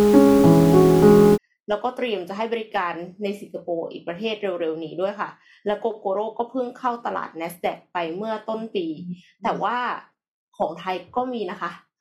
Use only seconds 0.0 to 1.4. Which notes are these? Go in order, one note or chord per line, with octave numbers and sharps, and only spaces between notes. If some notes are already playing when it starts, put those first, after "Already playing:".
Already playing: G#3
C#4
E3
F#4
G#3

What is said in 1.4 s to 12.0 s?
แล้วก็เตรียมจะให้บริการในสิงคโปร์อีกประเทศเร็วๆนี้ด้วยค่ะ และ Gogoro ก็เพิ่งเข้าตลาด NASDAQ ไปเมื่อต้นปี แต่ว่าของไทยก็มีนะคะ